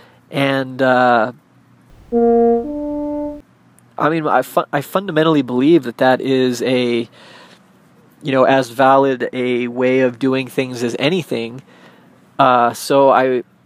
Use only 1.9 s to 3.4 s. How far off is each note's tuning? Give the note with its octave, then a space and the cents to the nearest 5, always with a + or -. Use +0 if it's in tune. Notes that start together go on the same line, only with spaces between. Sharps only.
A#3 +5
D4 +5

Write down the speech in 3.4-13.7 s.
I mean, I, fu- I fundamentally believe that that is a, you know, as valid a way of doing things as anything. Uh, so I,